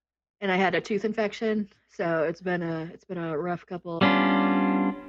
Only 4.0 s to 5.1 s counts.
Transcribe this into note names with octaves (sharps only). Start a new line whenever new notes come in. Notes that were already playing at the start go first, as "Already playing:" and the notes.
G3 B3 C#4 D4 F4